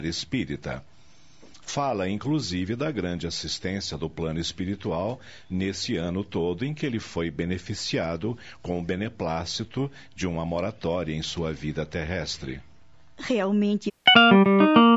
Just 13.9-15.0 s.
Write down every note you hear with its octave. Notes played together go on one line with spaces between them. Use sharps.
F#5
A#3 F5
G3
G3
D#4
A#3